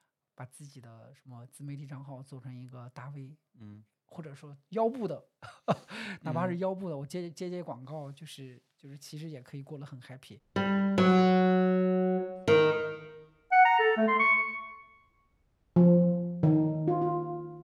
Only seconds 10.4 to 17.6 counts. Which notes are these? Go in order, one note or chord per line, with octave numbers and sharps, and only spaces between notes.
G3
F#3
D#3
F#5
A#5
A4
A3
C6
C#6
F3
D#3
F4
F4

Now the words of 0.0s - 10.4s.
把自己的什么自媒体账号做成一个大 V，嗯或者说腰部的，哪怕是腰部的，我接接接广告，就是就是其实也可以过得很 happy。